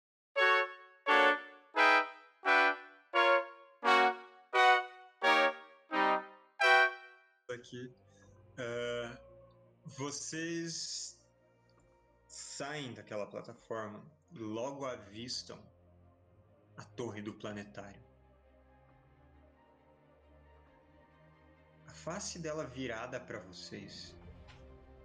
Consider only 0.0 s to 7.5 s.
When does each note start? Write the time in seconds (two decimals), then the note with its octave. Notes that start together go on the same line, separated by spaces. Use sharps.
0.36 F#4 A4 C#5
1.06 A#3 D4 F#4 A4 C#5
1.75 D#4 G#4 B4 E5 G5
2.44 D4 F#4 B4 E5 G5
3.13 F4 A#4 C#5
3.82 A#3 C#4 F#4
4.52 F#4 B4 D#5 F#5
5.21 A#3 D#4 G4 A#4 C#5
5.91 G3 C4 D#4
6.59 F#4 B4 E5 G5